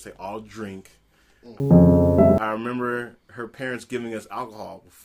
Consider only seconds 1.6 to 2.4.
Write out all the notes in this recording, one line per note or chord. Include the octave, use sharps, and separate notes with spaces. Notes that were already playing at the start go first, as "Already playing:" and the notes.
Already playing: C#3
F2
G3 E5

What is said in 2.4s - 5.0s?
I remember her parents giving us alcohol